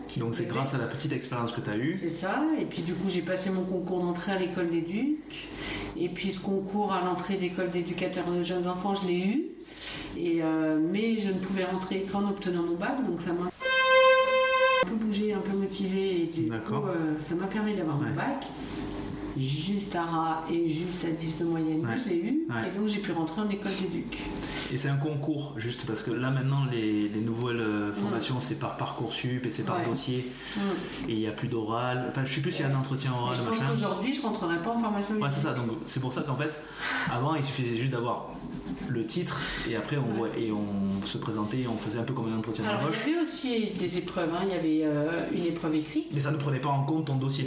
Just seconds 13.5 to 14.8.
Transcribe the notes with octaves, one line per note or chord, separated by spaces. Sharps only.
C5
C5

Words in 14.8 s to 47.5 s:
peu bougé, un peu motivé. Et du coup, euh, ça m'a permis d'avoir Ouais. mon bac. Juste à rat et juste à 10 de moyenne, Ouais. je l'ai eu. Ouais. Et donc j'ai pu rentrer en école d'éduc. Et c'est un concours, juste parce que là maintenant les, les nouvelles euh, formations c'est par Parcoursup et c'est par Ouais. dossier Mm. et il n'y a plus d'oral. Enfin je sais plus s'il y a un entretien Mais oral, je pense machin. qu'aujourd'hui, je rentrerai pas en formation. Ouais c'est ça, donc c'est pour ça qu'en fait avant il suffisait juste d'avoir le titre et après on, voit, et on se présentait, on faisait un peu comme un entretien d'embauche. il y avait aussi des épreuves. hein. Il y avait euh, une épreuve écrite. Mais ça ne prenait pas en compte ton dossier.